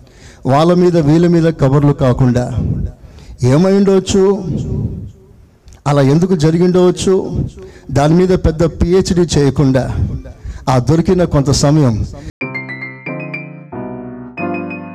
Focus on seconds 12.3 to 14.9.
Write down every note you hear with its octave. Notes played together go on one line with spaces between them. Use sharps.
C3 G3 C4 D7
C7
B6
C7
D3 F3 C4 D#4 D7
D#7
D7
C2 B2 B3 D#4
G2 F3 B3 D4 F4 D#7
D#7
D#7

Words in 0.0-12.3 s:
వాళ్ళ మీద వీళ్ళ మీద కబుర్లు కాకుండా ఏమై ఉండవచ్చు? అలా ఎందుకు జరిగిండవచ్చు దాని మీద పెద్ద పిహెచ్డి చేయకుండా ఆ దొరికిన కొంత సమయం